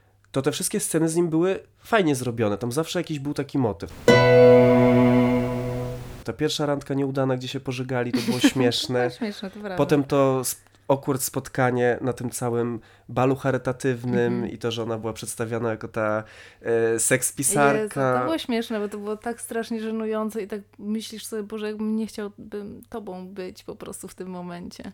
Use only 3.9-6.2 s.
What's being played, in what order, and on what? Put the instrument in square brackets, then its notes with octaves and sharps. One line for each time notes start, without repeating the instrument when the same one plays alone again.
[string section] B2 [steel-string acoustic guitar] B4 E5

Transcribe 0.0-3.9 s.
to te wszystkie sceny z nim były fajnie zrobione. Tam zawsze jakiś był taki motyw.